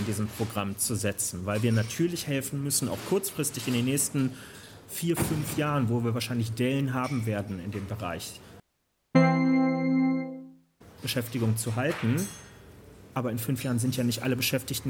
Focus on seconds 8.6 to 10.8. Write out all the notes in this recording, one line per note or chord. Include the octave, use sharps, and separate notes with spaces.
E3 C4 C7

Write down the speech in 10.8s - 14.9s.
Beschäftigung zu halten. Aber in fünf Jahren sind ja nicht alle Beschäftigten